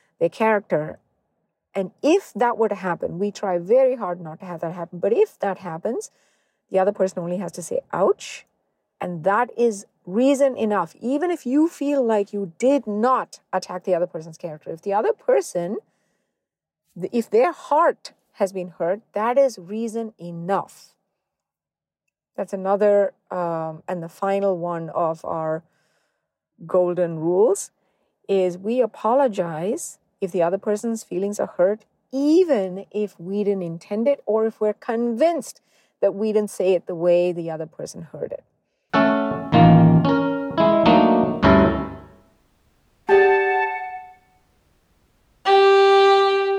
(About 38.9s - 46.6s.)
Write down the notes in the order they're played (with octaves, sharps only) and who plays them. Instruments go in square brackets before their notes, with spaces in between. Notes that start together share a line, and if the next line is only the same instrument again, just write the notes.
[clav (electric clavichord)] A3 C#4 A4 F#5
A1 D#3 A#3 F4
C#4 A#4
G#3 E4
F#3 A3 A#3 D4 D#4
D2 G2 C#4 E4 A4 A#5
[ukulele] G4 G#4 D5 [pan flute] F#5 [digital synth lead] A5
[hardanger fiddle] G4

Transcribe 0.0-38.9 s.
their character and if that were to happen, we try very hard not to have that happen. But if that happens, the other person only has to say, ouch. And that is reason enough. Even if you feel like you did not attack the other person's character, if the other person, if their heart has been hurt, that is reason enough. That's another um, and the final one of our golden rules is we apologize if the other person's feelings are hurt, even if we didn't intend it or if we're convinced that we didn't say it the way the other person heard it.